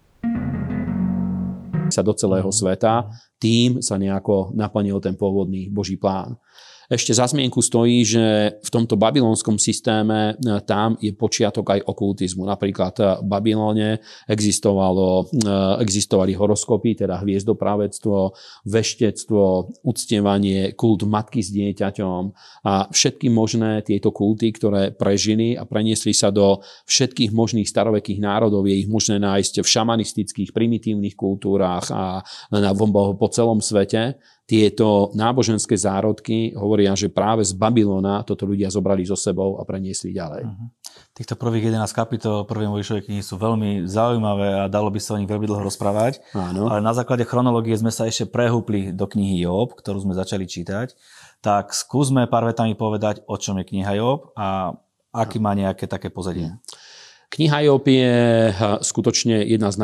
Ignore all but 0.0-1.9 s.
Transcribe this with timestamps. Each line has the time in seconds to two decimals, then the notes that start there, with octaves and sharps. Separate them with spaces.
0.24 A#3
0.35 F1 F2 C#3 G#3 B3
0.53 F3 G#3
0.70 G#3 B3
0.87 F#3 A#3
1.73 D#3 F#3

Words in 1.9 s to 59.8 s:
sa do celého mhm. sveta. Tým sa nejako naplnil ten pôvodný Boží plán. Ešte za zmienku stojí, že v tomto babylonskom systéme e, tam je počiatok aj okultizmu. Napríklad e, v Babylone existovalo, e, existovali horoskopy, teda hviezdopravectvo, veštectvo, uctievanie, kult matky s dieťaťom a všetky možné tieto kulty, ktoré prežili a preniesli sa do všetkých možných starovekých národov. Je ich možné nájsť v šamanistických, primitívnych kultúrách a na, po celom svete tieto náboženské zárodky hovoria, že práve z Babylona toto ľudia zobrali so sebou a preniesli ďalej. Uh-huh. Týchto prvých 11 kapitol prvej Mojžišovej knihy sú veľmi zaujímavé a dalo by sa o nich veľmi dlho rozprávať. Áno. Ale na základe chronológie sme sa ešte prehúpli do knihy Job, ktorú sme začali čítať. Tak skúsme pár vetami povedať, o čom je kniha Job a aký má nejaké také pozadie. Uh-huh. Kniha Job je eh, skutočne jedna z